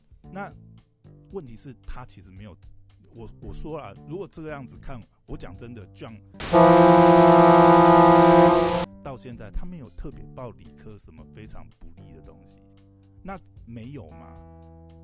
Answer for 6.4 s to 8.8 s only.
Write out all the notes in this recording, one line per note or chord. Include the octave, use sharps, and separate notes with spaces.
E3 F3